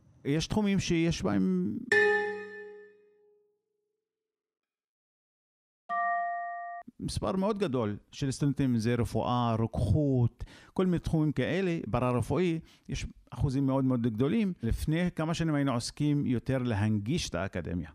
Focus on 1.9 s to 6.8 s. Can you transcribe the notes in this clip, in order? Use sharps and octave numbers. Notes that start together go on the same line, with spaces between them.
G#4 A6
F5 D6 A#6